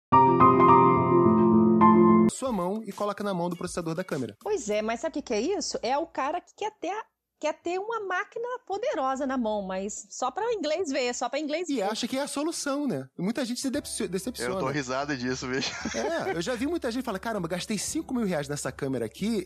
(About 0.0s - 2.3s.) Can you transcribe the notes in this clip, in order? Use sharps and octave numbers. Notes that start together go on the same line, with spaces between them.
C3 A#5 D6
F3
C3 C6 D#6
F3
C6
C3 A#5 D6
F3
C3
F3
A2
F3
A2
F3
A2 A5 C6
F3
A2